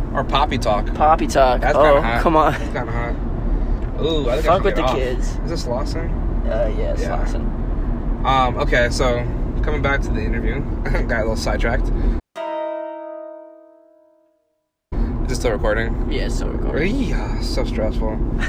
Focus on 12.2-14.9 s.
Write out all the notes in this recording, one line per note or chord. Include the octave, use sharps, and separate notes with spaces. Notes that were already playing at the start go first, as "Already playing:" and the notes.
D#4 E4 A#4 D#5